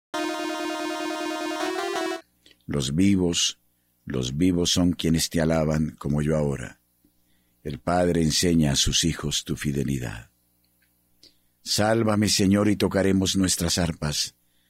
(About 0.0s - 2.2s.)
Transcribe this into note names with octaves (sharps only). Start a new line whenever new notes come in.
D#4 F4
E4 F#4
F4 G4
E4 F#4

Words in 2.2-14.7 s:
Los vivos, los vivos son quienes te alaban como yo ahora. El Padre enseña a sus hijos tu fidelidad. Sálvame, Señor, y tocaremos nuestras arpas